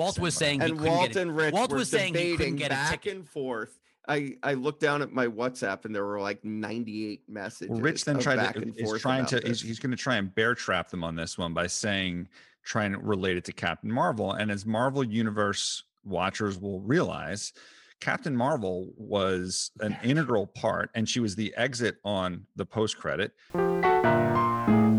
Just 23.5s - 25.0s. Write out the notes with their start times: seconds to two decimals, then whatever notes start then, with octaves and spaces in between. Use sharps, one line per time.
23.54 F3 G4
23.83 F#4 A4 F#5 A5 C#6 B6
24.04 G1 A#2 E5 A#5 F#6
24.35 C6
24.68 A2 G#4